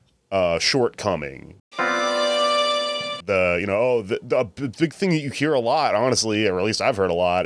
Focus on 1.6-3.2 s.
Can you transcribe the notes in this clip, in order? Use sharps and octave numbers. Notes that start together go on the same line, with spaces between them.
B3 C4 F4 D5 D6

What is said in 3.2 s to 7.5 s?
The you know oh the, the big thing that you hear a lot, honestly, or at least I've heard a lot,